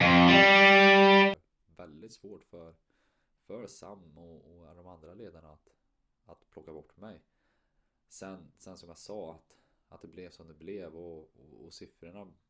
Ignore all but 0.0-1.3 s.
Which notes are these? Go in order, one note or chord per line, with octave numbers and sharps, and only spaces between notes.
F2
G3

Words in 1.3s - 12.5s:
är väldigt svårt för, för Sam och, och de andra ledarna att, att plocka bort mig. Sen, sen som jag sa att, att det blev som det blev och, och, och siffrorna